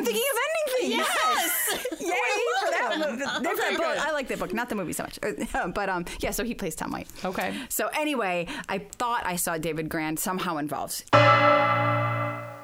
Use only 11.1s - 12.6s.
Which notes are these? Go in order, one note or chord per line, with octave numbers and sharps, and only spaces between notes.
A#1 C#5 D5 G#5 E6